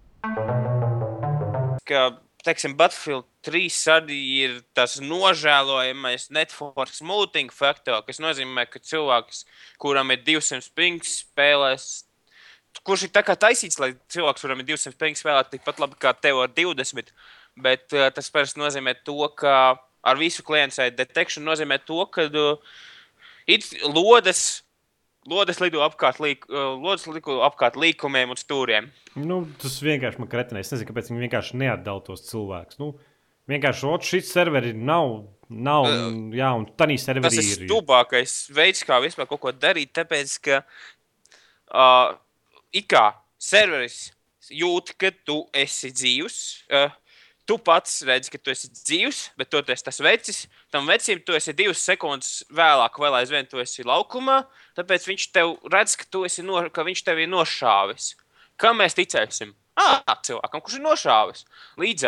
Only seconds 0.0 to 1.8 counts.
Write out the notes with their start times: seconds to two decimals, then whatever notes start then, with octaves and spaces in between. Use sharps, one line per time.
0.24 A3
0.37 A2
0.48 B2
0.65 B2
0.82 A#2
1.01 A2
1.23 D3
1.41 G#2
1.54 C3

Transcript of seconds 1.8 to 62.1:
ka, teiksim, Battlefield 3 arī ir tas nožēlojamais network smoothing faktors, kas nozīmē, ka cilvēks, kuram ir 200 pings, spēlēs. Kurš ir tā kā taisīts, lai cilvēks, kuram ir 200 pings, spēlētu tikpat labi kā tev ar 20. Bet uh, tas parasti nozīmē to, ka ar visu klientu detekšanu nozīmē to, ka uh, it lodes Lodes lido apkārt, līk, uh, lodes lido apkārt līkumiem un stūriem. Nu, tas vienkārši man kretinē. Es nezinu, kāpēc viņi vienkārši neatdala tos cilvēkus. Nu, vienkārši ot, šis serveris nav. nav un, jā, un tādā Tas serverī ir ir. stulbākais veids, kā vispār kaut ko darīt. Tāpēc, ka uh, it kā serveris jūt, ka tu esi dzīvs. Uh, Tu pats redzi, ka tu esi dzīvs, bet tu esi tas vecis. Tam vecim tu esi divas sekundes vēlāk, vēl aizvien tu esi laukumā. Tāpēc viņš tev redz, ka, no, ka viņš tev ir nošāvis. Kam mēs ticēsim? Ah, cilvēkam, kurš ir nošāvis. Līdz